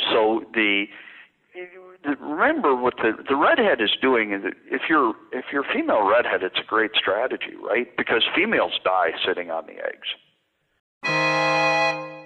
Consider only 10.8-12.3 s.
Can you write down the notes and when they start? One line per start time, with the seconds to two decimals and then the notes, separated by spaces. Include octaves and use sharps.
11.04 D#3 C5 E5 G#5